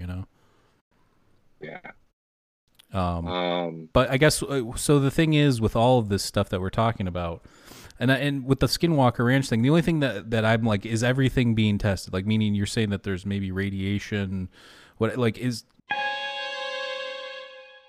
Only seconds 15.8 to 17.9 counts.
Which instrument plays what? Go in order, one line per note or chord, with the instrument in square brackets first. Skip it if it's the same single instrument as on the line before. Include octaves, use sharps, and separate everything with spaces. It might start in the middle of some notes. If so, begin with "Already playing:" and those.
[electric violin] C5 C#5 [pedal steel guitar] G#5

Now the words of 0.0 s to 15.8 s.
You know. Yeah. Um, um, but I guess uh, so. The thing is, with all of this stuff that we're talking about, and and with the Skinwalker Ranch thing, the only thing that that I'm like is everything being tested. Like meaning you're saying that there's maybe radiation. What like is